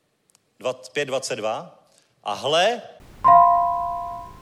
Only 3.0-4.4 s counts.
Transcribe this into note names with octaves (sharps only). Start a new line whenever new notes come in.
F5 B5 C6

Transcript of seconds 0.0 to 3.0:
5.22 a hle,